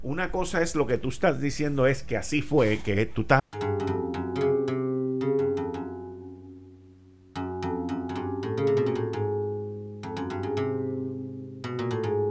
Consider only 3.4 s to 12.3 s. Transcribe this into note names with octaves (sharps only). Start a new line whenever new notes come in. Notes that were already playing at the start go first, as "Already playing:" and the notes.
G#2
G2
F#2
F2
F#2
C#3
C3
C3
C#3
G2
F2
F#2
F#2
F2
F#2
F#2
G2
A2
C#3
C3
B2
A#2
A2
G#2
F2
F#2
G2
G#2
C3
B2
A#2
A2
G#2